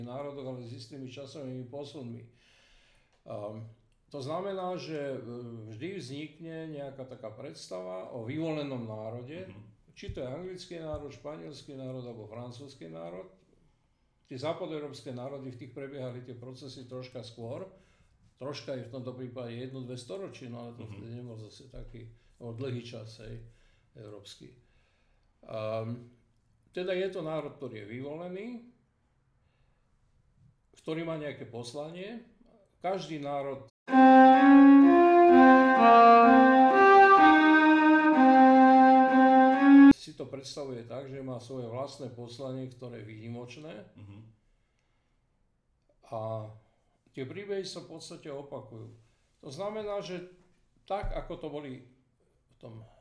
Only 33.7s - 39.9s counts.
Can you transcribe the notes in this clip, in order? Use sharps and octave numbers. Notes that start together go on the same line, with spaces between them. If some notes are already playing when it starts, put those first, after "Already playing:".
C4
C#4
F4
C4
A#3
C4
G4
D#4
C4
C4
C#4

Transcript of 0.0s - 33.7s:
národoch, ale s istými časovými posunmi. Um, to znamená, že e, vždy vznikne nejaká taká predstava o vyvolenom národe, mm-hmm. či to je anglický národ, španielský národ alebo francúzsky národ, tie západoeurópske národy v tých prebiehali tie procesy troška skôr, troška je v tomto prípade jednu, dve storočí, no ale to mm-hmm. vtedy nebol zase taký no, dlhý čas, hej, európsky. Um, teda je to národ, ktorý je vyvolený, ktorý má nejaké poslanie. Každý národ